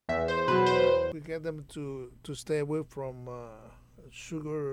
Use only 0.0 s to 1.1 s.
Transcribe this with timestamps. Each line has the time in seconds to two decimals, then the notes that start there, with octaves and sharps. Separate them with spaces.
0.09 E2 E5
0.28 C5
0.48 B2 F#3 B4
0.66 C5
0.85 E2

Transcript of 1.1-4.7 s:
we get them to to stay away from uh, sugar